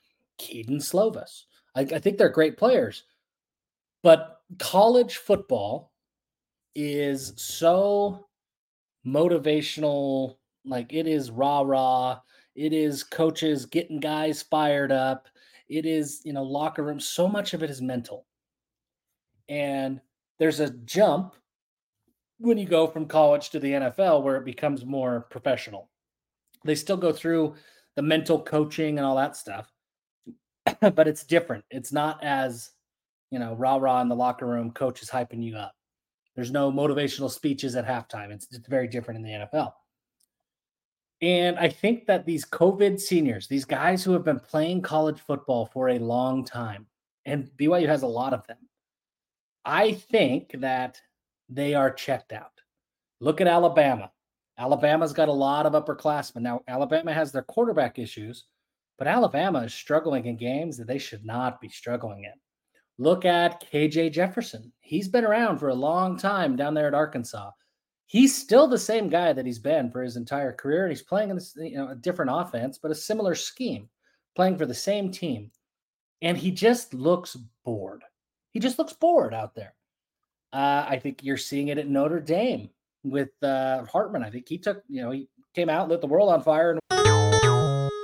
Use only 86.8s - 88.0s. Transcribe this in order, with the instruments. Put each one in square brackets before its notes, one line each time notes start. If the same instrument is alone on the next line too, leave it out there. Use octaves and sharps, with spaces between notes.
[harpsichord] F#4
G#4
[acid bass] G#2 [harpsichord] A4
[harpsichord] A4
[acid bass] B2 [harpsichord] G#4
[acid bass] D#3
C#3